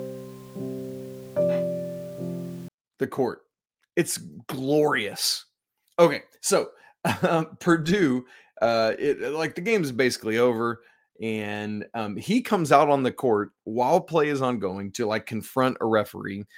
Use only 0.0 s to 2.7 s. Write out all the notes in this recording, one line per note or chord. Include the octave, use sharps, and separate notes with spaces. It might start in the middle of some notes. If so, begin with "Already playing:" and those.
Already playing: C3 G3 C5
C3 G3
C3 F3 D5
C3 F3